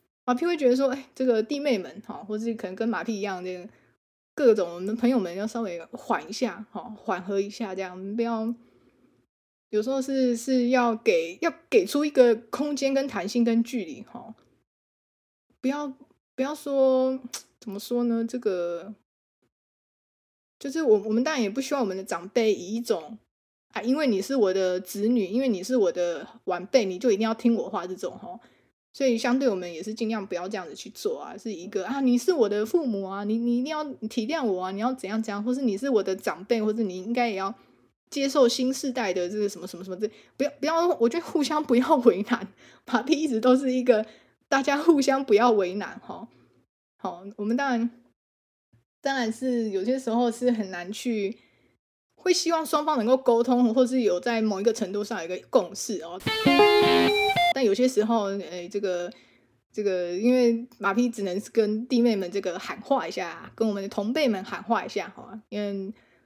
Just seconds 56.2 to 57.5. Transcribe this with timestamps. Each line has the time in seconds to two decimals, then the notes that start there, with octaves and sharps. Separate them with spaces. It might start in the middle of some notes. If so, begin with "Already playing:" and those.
56.27 A4
56.46 C#4 F4
56.59 G#4
56.82 C4 F4
57.08 G5
57.37 F5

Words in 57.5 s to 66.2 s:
但有些时候，哎，这个这个，因为马屁只能跟弟妹们这个喊话一下，跟我们的同辈们喊话一下哈，因为